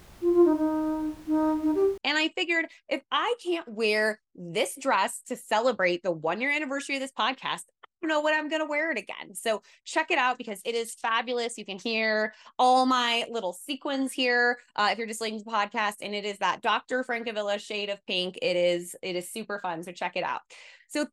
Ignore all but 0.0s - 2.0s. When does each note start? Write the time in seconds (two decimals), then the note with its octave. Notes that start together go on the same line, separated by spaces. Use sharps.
0.22 F4
0.33 F4
0.45 D#4
0.57 D#4
1.27 D#4
1.63 D#4
1.75 G4